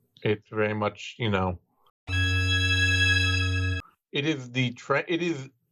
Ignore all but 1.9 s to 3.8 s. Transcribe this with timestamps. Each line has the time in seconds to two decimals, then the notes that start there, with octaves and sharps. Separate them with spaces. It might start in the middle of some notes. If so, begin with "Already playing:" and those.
2.08 F#2 E6 G#6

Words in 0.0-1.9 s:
It's very much, you know,